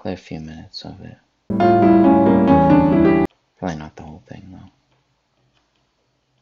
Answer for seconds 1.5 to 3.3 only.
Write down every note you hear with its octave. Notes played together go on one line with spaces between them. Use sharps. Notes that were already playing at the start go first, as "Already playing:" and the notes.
Already playing: A2 G3
A2 F4
G3 E4
A2 C#4
G3 A#3
E2 C#4
D3 D4
G3 E4
G4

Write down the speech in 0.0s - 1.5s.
play a few minutes of it.